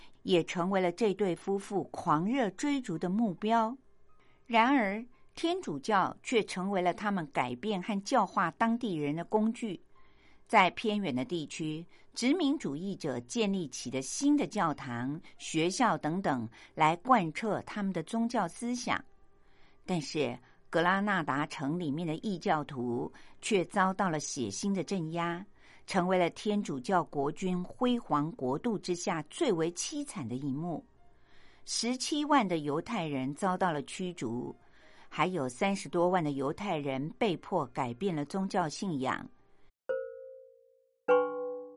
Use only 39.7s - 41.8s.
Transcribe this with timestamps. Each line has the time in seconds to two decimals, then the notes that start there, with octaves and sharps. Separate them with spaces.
39.89 A#4 C5
41.08 D4 B4 G5 G#5 C6 C#6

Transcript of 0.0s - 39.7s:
也成为了这对夫妇狂热追逐的目标。然而，天主教却成为了他们改变和教化当地人的工具。在偏远的地区，殖民主义者建立起的新的教堂、学校等等，来贯彻他们的宗教思想。但是，格拉纳达城里面的异教徒却遭到了血腥的镇压，成为了天主教国君辉煌国度之下最为凄惨的一幕。十七万的犹太人遭到了驱逐，还有三十多万的犹太人被迫改变了宗教信仰。